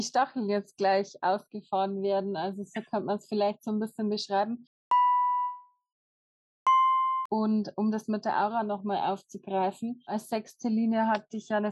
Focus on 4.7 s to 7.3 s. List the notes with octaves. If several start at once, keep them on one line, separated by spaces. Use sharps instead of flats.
B5
C6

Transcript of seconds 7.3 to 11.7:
Und um das mit der Aura nochmal aufzugreifen, als sechste Linie hatte ich ja eine